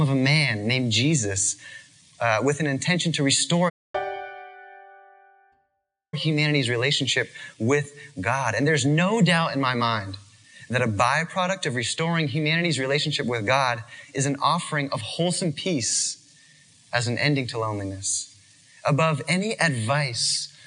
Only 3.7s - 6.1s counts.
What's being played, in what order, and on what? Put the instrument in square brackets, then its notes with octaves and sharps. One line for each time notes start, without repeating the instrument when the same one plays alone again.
[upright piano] G4 D5 F#5 G5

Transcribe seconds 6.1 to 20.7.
humanity's relationship with God. And there's no doubt in my mind that a byproduct of restoring humanity's relationship with God is an offering of wholesome peace as an ending to loneliness. Above any advice